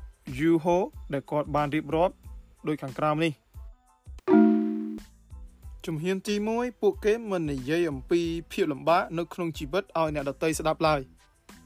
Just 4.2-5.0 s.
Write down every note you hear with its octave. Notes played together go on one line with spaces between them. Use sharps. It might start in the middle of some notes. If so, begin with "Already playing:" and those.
A3 D#4 F#4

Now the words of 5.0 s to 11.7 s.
ជំហានទី1ពួកគេមិននិយាយអំពី ភាពលំបាកនៅក្នុងជីវិតឲ្យអ្នកដតីស្ដាប់ឡើយ